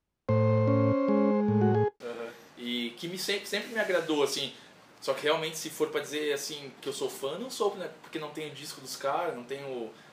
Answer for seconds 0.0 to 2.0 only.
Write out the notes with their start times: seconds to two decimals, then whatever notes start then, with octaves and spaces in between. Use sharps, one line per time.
0.29 A2 C5
0.68 C#4
1.08 G#3
1.48 A2
1.61 F#4
1.75 G#4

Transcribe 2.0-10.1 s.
Uhum. E que me sempre, sempre me agradou, assim. Só que realmente, se for pra dizer assim que eu sou fã, não sou, né? Porque não tenho disco dos caras, não tenho